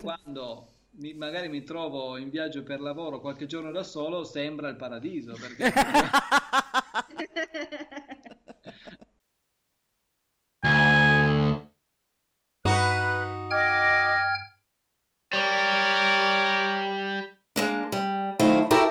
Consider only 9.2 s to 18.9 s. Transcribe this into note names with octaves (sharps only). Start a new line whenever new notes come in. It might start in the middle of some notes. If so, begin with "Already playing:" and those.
D2 G#5
G2 D#4 F#4 B4 F#6
D#5 G5 D6 F6 G#6
G3 A#4 C#5 D6
G#3 A#3 D4
G3
D#3 F#3 A3 E4 F4 C5
E4 F#4 G4 A4 A#4